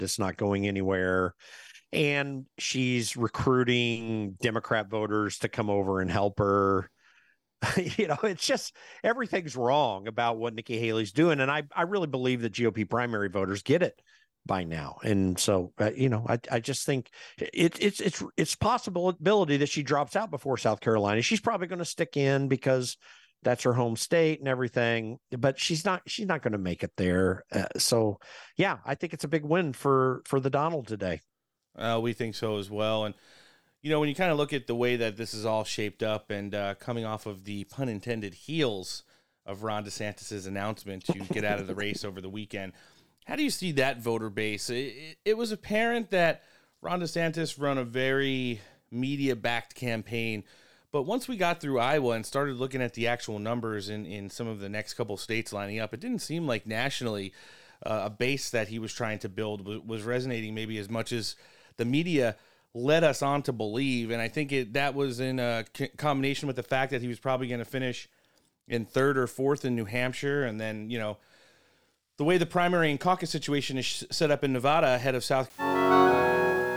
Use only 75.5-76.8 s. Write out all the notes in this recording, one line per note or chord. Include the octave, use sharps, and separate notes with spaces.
F#2 C#3 F#3 C#4 A5
E5
F#5
E2 B2 F#3 G#5
B2 F#3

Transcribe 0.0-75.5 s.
It's not going anywhere. And she's recruiting Democrat voters to come over and help her. you know, it's just everything's wrong about what Nikki Haley's doing. And I, I really believe that GOP primary voters get it by now. And so, uh, you know, I, I just think it, it's, it's, it's possibility that she drops out before South Carolina. She's probably going to stick in because that's her home state and everything but she's not she's not going to make it there uh, so yeah i think it's a big win for for the donald today uh, we think so as well and you know when you kind of look at the way that this is all shaped up and uh, coming off of the pun intended heels of ron desantis's announcement to get out of the race over the weekend how do you see that voter base? It, it was apparent that ron desantis run a very media backed campaign but once we got through Iowa and started looking at the actual numbers in, in some of the next couple states lining up, it didn't seem like nationally uh, a base that he was trying to build was, was, resonating maybe as much as the media led us on to believe. And I think it, that was in a combination with the fact that he was probably going to finish in third or fourth in New Hampshire. And then, you know, the way the primary and caucus situation is set up in Nevada ahead of South